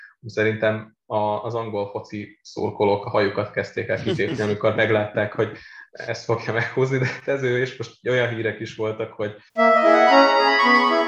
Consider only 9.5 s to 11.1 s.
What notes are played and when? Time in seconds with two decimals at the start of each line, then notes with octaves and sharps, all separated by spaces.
9.57 A#3 E5
9.75 D#5
9.83 E4 G#4 E5
9.93 F#5
10.07 B5
10.11 C#4 A#5
10.29 A#5
10.38 G#4
10.46 B5
10.59 C#6
10.63 B3 B5
10.74 C#6
10.82 B5
10.90 E4 G#4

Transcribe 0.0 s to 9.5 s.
Szerintem az angol foci szurkolók a hajukat kezdték el kitépni, amikor meglátták, hogy ezt fogja meghúzni, de ez ő, és most olyan hírek is voltak, hogy,